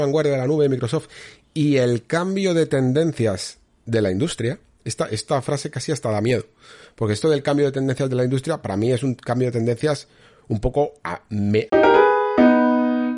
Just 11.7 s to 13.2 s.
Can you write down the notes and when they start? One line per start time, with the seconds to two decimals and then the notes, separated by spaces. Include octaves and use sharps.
11.72 D#4 G4
11.83 G4 A#4
11.94 G#4 B4
12.38 B3 D#4